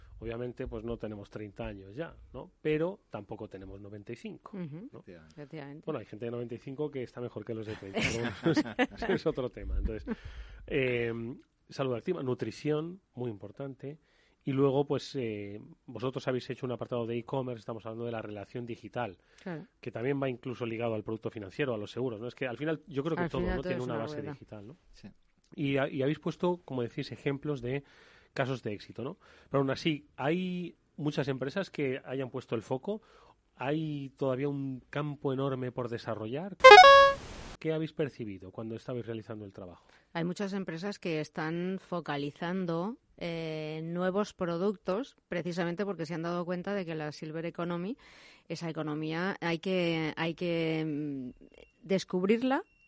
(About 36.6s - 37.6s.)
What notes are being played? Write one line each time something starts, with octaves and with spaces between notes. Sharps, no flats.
C5
G#4
F#5
C#5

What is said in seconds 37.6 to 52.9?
¿Qué habéis percibido cuando estabais realizando el trabajo? Hay muchas empresas que están focalizando eh, nuevos productos precisamente porque se han dado cuenta de que la Silver Economy, esa economía, hay que, hay que mm, descubrirla